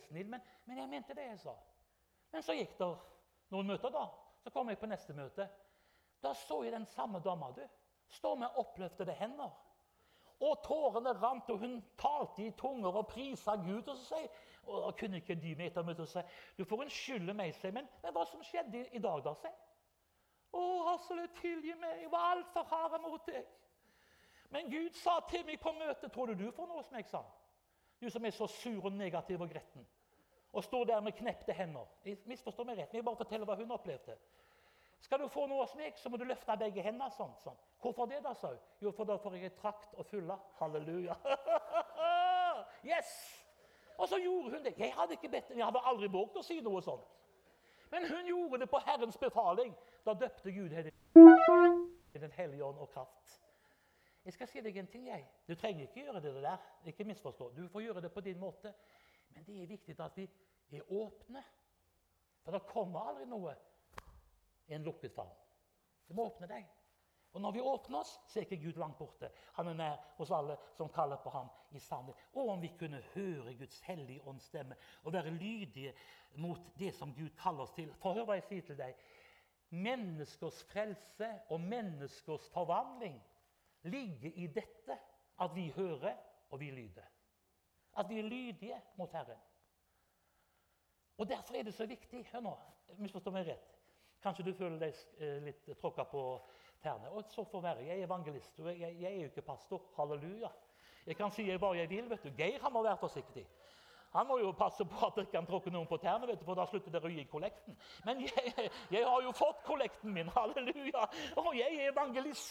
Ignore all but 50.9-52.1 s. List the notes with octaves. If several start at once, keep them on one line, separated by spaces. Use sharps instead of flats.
E4
F#5
E5
F4